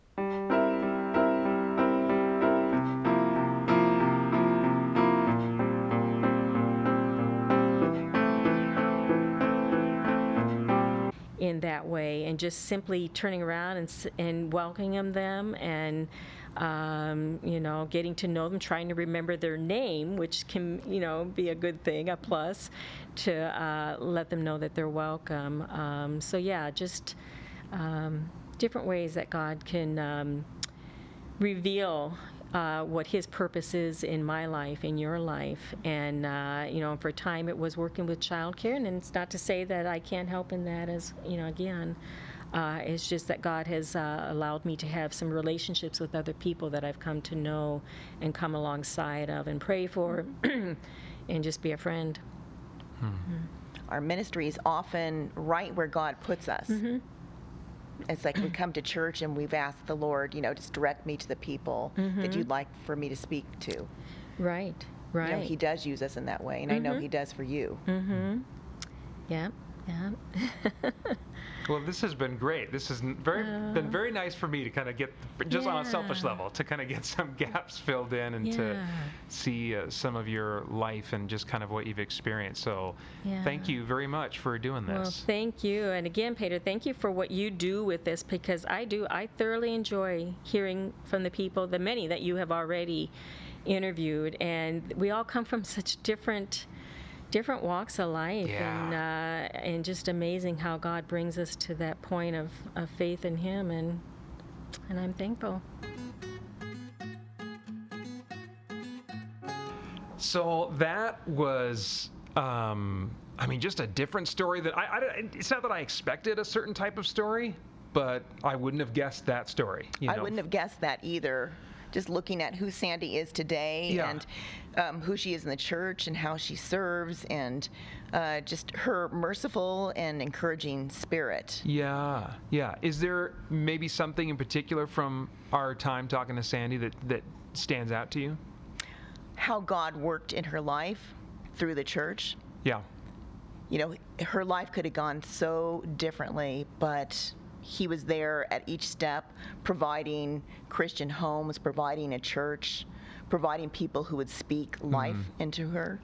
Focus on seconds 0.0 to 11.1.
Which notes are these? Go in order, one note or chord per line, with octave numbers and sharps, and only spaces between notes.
G3
C4 E4 A#4 E5
G3
C4 E4 A#4 E5
G3
C4 E4 A#4 E5
G3
C4 E4 A#4 E5
C3
F3 A#3 E4
C3
F3 A#3 E4
C3
F3 A#3 E4
C3
F3 A#3 E4
A#2
G3 C4
A#2
G3 C4
A#2
G3 C4
A#2
G3 C4
E3
A3 C4
E3
A3 C4
E3
A3 C4
E3
A3 C4
A#2
G3 C4 G4